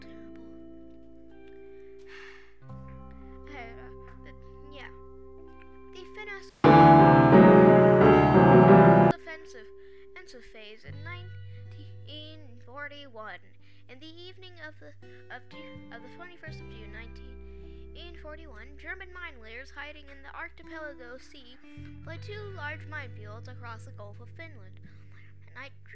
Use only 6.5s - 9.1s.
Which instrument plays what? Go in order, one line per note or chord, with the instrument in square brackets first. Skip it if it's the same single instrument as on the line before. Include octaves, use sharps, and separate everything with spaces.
[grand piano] D2 [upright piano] D3 E3
[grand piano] C3
[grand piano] E3 [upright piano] F#3 G#3
[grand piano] G#3
[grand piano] D2 [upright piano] G3 A3
[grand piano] C3 [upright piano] E3 F#3
[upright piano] E3 F#3
[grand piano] E3 [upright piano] F3 G3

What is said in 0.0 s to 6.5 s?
terrible. uh, but, yeah. The Finnish